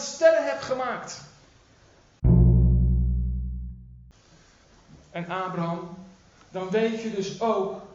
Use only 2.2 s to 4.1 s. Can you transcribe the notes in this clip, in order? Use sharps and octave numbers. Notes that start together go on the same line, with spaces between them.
B1 F3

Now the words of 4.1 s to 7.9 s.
En Abraham, dan weet je dus ook